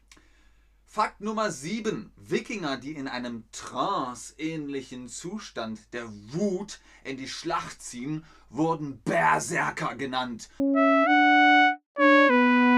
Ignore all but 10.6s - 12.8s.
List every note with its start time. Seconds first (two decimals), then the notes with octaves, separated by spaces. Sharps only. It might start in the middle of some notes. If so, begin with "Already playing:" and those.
Already playing: C#4
10.76 E5
11.07 D4 F#5
11.99 D4 C#5
12.29 B3 B4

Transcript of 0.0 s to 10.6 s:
Fakt Nummer 7. Wikinger, die in einem Trance-ähnlichen Zustand der Wut in die Schlacht ziehen, wurden Berserker genannt.